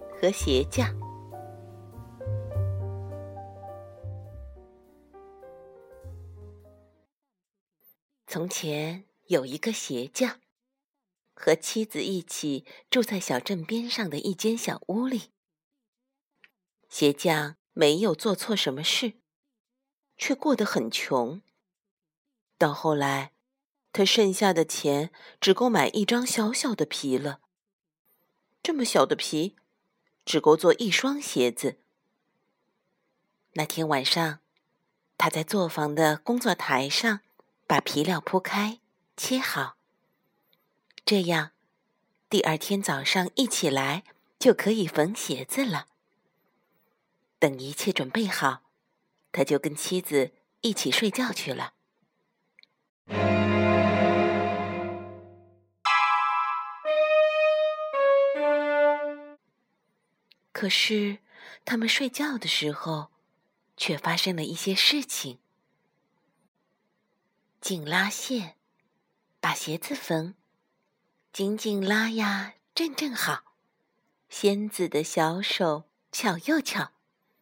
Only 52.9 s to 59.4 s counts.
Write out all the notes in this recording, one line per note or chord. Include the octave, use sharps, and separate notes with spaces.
G2 F3 G#3 E4 F4
G#5 B5 C6 D6 E6
D#5
C#5
D4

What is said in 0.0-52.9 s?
和鞋匠》。从前有一个鞋匠。和妻子一起住在小镇边上的一间小屋里。鞋匠没有做错什么事，却过得很穷。到后来，他剩下的钱只够买一张小小的皮了。这么小的皮，只够做一双鞋子。那天晚上，他在作坊的工作台上把皮料铺开，切好。这样，第二天早上一起来就可以缝鞋子了。等一切准备好，他就跟妻子一起睡觉去了。